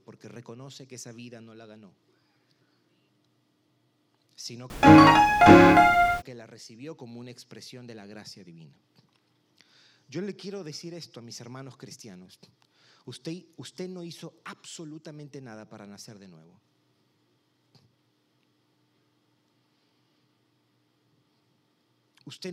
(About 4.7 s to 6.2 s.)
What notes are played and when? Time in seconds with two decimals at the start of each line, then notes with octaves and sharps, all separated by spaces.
4.83 G#2 D#3 C#4 G#5
4.98 C#6
5.07 A#5
5.15 G#5
5.41 F5
5.46 G#2 F3 C#4 G#5
5.77 F5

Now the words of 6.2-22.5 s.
que la recibió como una expresión de la gracia divina. Yo le quiero decir esto a mis hermanos cristianos. Usted, usted no hizo absolutamente nada para nacer de nuevo. Usted